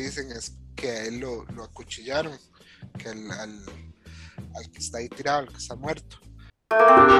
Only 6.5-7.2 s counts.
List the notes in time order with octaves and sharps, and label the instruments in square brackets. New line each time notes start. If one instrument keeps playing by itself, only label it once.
[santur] A3
A#3
C4
[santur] D4 [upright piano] G4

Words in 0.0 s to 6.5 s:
dicen es que a él lo, lo acuchillaron, que al, al, que está ahí tirado, al que está muerto.